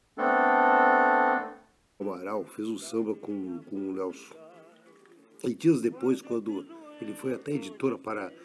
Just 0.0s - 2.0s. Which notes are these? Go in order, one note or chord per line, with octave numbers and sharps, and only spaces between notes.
A3 B3 C4 D4 A4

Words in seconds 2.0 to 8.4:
Amaral fez um samba com, com o Nelson. E dias depois, quando ele foi até a editora para